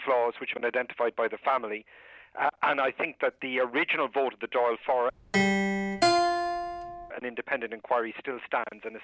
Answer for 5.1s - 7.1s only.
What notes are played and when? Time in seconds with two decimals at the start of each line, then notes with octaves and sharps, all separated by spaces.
5.34 G3
6.02 F4 F5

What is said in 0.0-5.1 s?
flaws which have been identified by the family. Uh, and I think that the original vote of the Dáil for